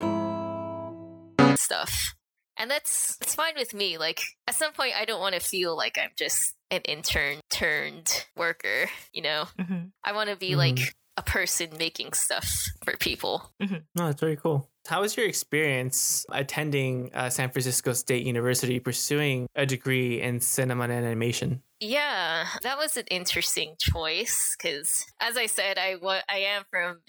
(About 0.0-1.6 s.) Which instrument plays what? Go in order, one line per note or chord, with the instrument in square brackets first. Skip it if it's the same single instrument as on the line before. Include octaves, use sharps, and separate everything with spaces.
[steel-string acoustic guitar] F2 G#2 E4
[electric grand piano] C#3 B3 [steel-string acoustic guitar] G3 D4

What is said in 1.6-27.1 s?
stuff. And that's it's fine with me. Like at some point I don't want to feel like I'm just an intern turned worker, you know? Mm-hmm. I want to be mm-hmm. like a person making stuff for people. Mm-hmm. No, that's very cool. How was your experience attending uh, San Francisco State University pursuing a degree in cinema and animation? Yeah, that was an interesting choice because, as I said, I wa- I am from